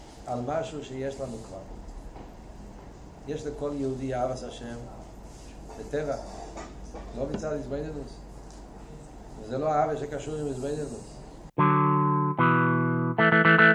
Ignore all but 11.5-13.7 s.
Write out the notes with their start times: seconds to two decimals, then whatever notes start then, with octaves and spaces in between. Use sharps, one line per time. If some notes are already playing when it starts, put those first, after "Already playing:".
11.58 D3 F#3
12.39 B2 E3
13.18 E3 A3
13.32 E3 A3
13.45 E3 A3
13.59 E3 A3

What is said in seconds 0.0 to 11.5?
על משהו שיש לנו כבר. יש לכל יהודי אהבס השם בטבע, לא מצד איזבנינוס. וזה לא אהבה שקשור עם איזבנינוס.